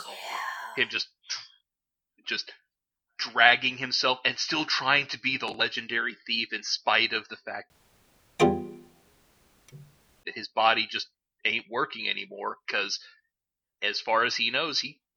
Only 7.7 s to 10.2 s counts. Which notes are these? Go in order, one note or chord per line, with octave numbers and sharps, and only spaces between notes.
E2 G3 F4 G#4 G5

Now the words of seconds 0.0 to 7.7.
Yeah. Him just just dragging himself and still trying to be the legendary thief in spite of the fact